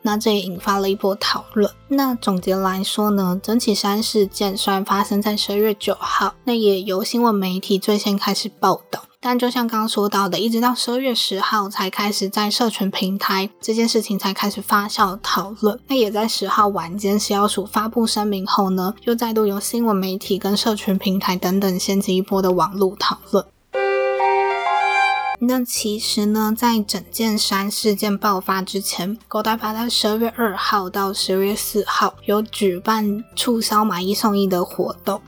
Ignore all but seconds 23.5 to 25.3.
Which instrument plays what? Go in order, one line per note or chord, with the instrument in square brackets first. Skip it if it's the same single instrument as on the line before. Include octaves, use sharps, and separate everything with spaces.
[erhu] G4 [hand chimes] C5
[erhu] G4 [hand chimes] G5 A#5
[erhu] F5
[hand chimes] G#5 C6
[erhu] G5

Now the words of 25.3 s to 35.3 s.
那其实呢，在整件山事件爆发之前狗仔趴在十二月二号到十二月四号有举办促销买一送一的活动。